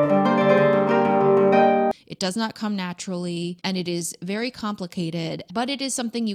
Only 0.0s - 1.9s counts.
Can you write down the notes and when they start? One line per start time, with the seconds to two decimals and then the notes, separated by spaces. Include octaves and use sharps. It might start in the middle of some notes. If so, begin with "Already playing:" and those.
Already playing: D3 D4 A#4 D5
0.09 G3
0.25 A#3 C5
0.37 D3 D5
0.49 G#4 C5
0.57 D3
0.73 G2
0.87 A#3 G4 A#4
1.05 G2
1.20 D3
1.37 G2
1.52 A#3 D#5 G5